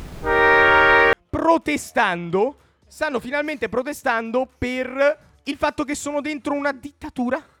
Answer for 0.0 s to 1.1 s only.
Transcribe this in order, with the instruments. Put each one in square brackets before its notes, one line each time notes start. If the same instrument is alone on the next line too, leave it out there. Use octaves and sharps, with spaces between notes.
[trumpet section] D#4 G4 A#4 C#5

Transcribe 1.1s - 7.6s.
protestando. Stanno finalmente protestando per il fatto che sono dentro una dittatura.